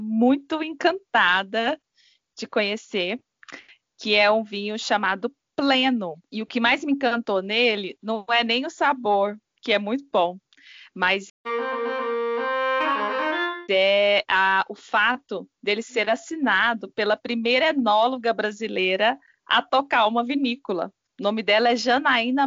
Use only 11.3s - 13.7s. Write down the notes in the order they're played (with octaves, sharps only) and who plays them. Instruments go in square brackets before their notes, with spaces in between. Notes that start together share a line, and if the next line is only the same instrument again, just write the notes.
[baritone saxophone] A#3
C4
A#3
C4
A#3
C4
D#4
C#4
G#3
C4
D#4
F4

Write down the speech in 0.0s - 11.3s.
muito encantada de conhecer, que é um vinho chamado Pleno. E o que mais me encantou nele não é nem o sabor, que é muito bom, mas